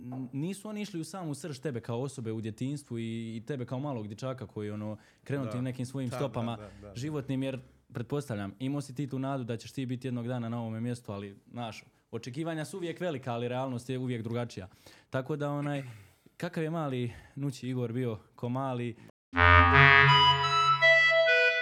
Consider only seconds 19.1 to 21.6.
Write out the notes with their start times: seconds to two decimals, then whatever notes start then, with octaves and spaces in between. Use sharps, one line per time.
19.35 F2
19.72 C#3
20.07 B5
20.43 E6
20.81 E5
21.27 B4